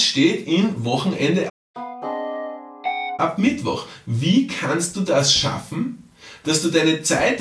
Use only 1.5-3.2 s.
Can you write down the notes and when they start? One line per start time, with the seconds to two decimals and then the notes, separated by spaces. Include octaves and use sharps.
1.76 B3 F5
2.02 C4 D4 G#4 D#5
2.86 F#5 G5